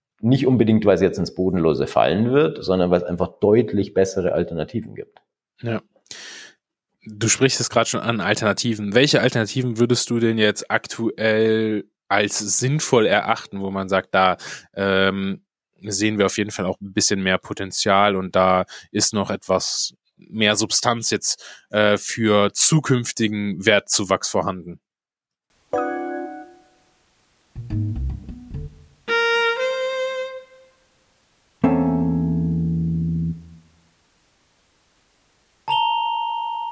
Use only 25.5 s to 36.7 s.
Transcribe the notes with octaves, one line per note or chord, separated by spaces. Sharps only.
C#4 D#4 F4 B4 D5 F#5 D#6 G#6
A#2
G#2 A#3
C2
G2
B3
E1 D3
A#4
C5
E2 A#3 C4 C#4 A4 E5
A5 A#5 F7 G7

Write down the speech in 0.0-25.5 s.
Nicht unbedingt, weil es jetzt ins Bodenlose fallen wird, sondern weil es einfach deutlich bessere Alternativen gibt. Ja. Du sprichst es gerade schon an Alternativen. Welche Alternativen würdest du denn jetzt aktuell als sinnvoll erachten, wo man sagt, da ähm, sehen wir auf jeden Fall auch ein bisschen mehr Potenzial und da ist noch etwas mehr Substanz jetzt äh, für zukünftigen Wertzuwachs vorhanden?